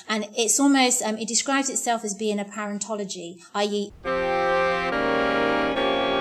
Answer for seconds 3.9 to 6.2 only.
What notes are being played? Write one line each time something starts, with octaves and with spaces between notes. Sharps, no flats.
F3 C4 G4
G#2 D#3 G3 A#3 C#4
C3 F3 A#3 C#4 G4